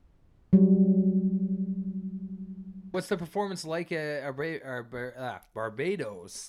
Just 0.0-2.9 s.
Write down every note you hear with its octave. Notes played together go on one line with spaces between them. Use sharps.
F#3 G3